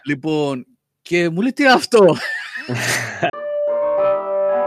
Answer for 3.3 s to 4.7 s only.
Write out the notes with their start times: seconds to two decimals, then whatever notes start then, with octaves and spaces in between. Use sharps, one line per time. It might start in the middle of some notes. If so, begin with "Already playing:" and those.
3.33 D5
3.67 A#4 C5 D5
3.82 D#4 C#6
3.97 G3 D#5 D6 E6
4.15 E5
4.49 B3 G#5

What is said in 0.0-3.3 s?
Λοιπόν, και μου λέει τι αυτό;